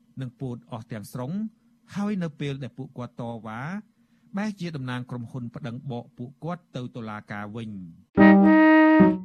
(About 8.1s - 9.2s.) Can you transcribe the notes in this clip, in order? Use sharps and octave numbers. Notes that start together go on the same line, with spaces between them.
G3 D#4
D#4
F#3